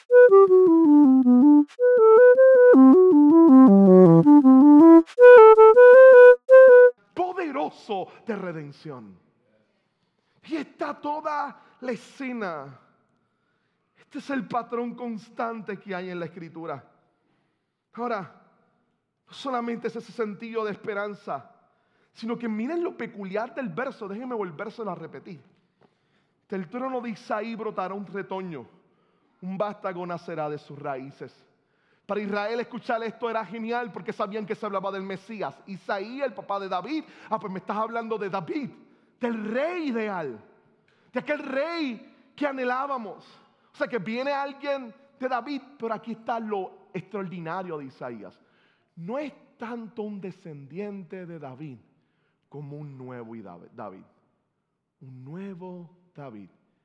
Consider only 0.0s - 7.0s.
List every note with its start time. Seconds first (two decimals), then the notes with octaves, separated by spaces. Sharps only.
0.11 B4
0.30 G4
0.49 F#4
0.68 E4
0.86 D4
1.05 C4
1.24 B3
1.42 D4
1.80 B4
1.98 A4
2.18 B4
2.36 C5
2.56 B4
2.74 C4
2.94 F#4
3.12 D4
3.31 E4
3.49 C4
3.68 G3
3.87 F#3
4.06 E3
4.24 D4
4.43 C4
4.62 D4
4.81 E4
5.19 B4
5.38 A4
5.57 A4
5.75 B4
5.94 C5
6.13 B4
6.50 C5
6.69 B4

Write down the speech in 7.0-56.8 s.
poderoso de redención. Y está toda la escena. Este es el patrón constante que hay en la escritura. Ahora, no solamente es ese sentido de esperanza, sino que miren lo peculiar del verso. Déjenme volvérselo a repetir. Del trono de Isaí brotará un retoño un vástago nacerá de sus raíces. Para Israel escuchar esto era genial porque sabían que se hablaba del Mesías. Isaías, el papá de David. Ah, pues me estás hablando de David, del rey ideal, de aquel rey que anhelábamos. O sea que viene alguien de David, pero aquí está lo extraordinario de Isaías. No es tanto un descendiente de David como un nuevo David. Un nuevo David